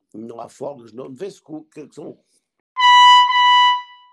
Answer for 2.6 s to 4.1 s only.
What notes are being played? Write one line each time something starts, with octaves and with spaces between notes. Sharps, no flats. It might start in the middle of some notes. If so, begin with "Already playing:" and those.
B5
B5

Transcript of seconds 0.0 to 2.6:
Não há folgas, não, vê-se que, que, são